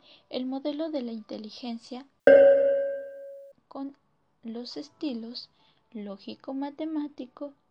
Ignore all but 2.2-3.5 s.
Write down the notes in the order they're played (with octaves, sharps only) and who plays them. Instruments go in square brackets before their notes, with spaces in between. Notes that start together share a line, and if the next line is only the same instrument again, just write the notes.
[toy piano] C#5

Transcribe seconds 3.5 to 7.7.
con los estilos lógico-matemático,